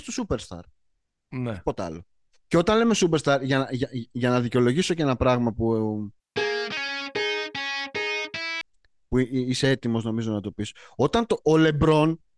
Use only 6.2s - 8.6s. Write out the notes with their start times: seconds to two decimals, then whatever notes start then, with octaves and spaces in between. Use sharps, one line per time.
6.37 A#3 G#4
6.72 D#4
6.77 C#4
7.16 D#4 G#4
7.55 C#4
7.95 D#4 G#4
8.35 E4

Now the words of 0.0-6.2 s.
του Superstar. ναι. Τίποτα άλλο. Και όταν λέμε superstar, για, να- για, για να δικαιολογήσω και ένα πράγμα που,